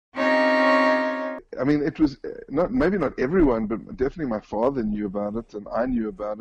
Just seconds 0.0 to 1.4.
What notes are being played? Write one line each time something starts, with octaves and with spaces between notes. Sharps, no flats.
C4 C#4 D#4 F4 G4 C#5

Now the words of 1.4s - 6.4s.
I mean, it was not maybe not everyone, but definitely my father knew about it, and I knew about